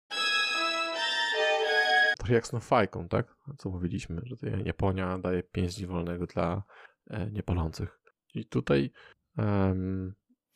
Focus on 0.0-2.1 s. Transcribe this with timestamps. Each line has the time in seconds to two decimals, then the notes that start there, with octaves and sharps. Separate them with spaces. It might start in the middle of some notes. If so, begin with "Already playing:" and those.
0.12 D#6 E6 G#6
0.53 E4 E6
0.94 A#5 G6 A6
1.35 G4 A4 D#5
1.66 D#5 F#5 G#6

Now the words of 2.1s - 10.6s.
Trochę jak z fajką, tak? Co mówiliśmy, że to Japonia daje 5 dni wolnego dla e, niepalących. I tutaj em,